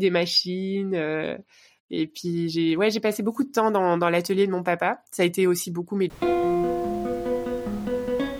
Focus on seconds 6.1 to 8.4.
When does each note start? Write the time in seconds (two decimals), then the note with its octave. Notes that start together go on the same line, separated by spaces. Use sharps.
6.22 B3 F4
6.43 F3
6.64 B3
6.84 G#2
7.05 B3
7.26 B3
7.46 B3
7.66 G#2
7.87 B3
8.08 B3
8.20 C#4